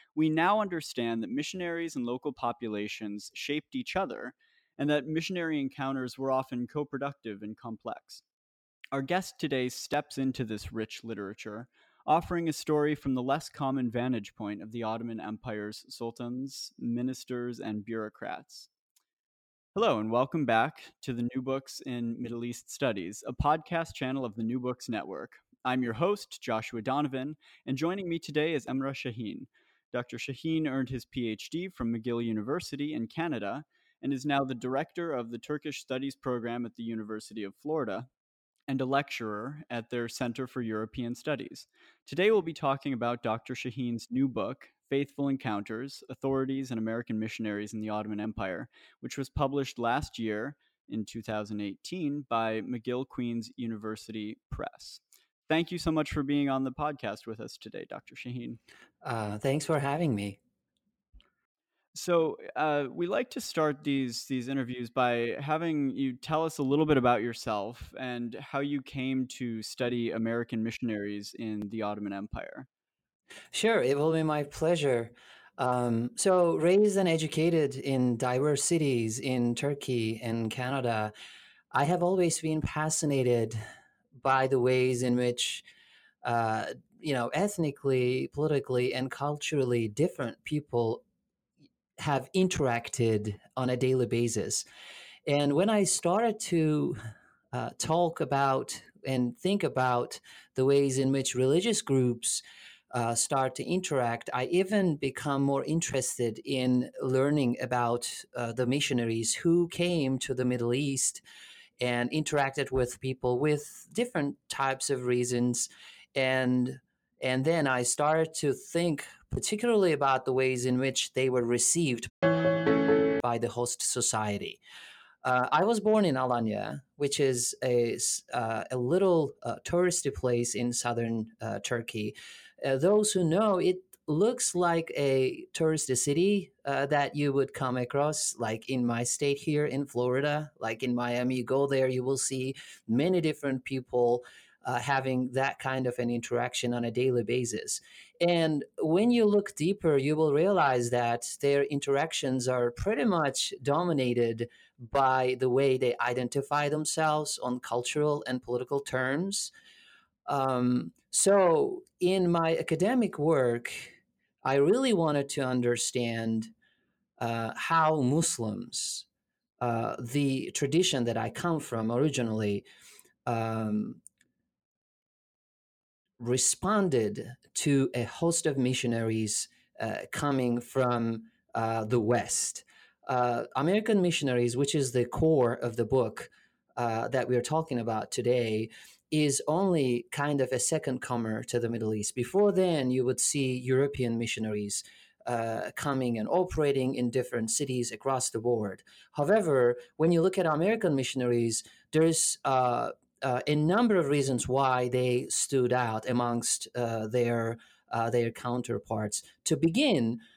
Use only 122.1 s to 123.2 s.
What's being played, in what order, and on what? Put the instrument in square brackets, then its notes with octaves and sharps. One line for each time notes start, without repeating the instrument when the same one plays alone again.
[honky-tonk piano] E3 [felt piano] C#5
[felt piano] C#5
[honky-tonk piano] A3 C#4 [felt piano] A4
[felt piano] A4